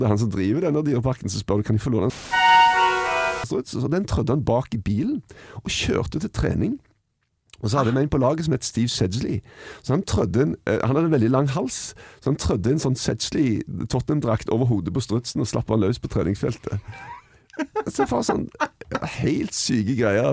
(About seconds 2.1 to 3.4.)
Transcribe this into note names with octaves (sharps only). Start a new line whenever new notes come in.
F#5 A#5
F#4 A#4 B4
F#4 G4 A#4 B4 E5 F#5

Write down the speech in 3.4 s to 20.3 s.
en struts? Så den trødde han bak i bilen, og kjørte til trening. Og så hadde vi en på laget som het Steve Sedgley. Så han en, eh, han hadde en veldig lang hals, så han trødde en sånn Sedgley Tottenham-drakt over hodet på strutsen og slapp han løs på treningsfeltet. Så var sånn, helt syke greier,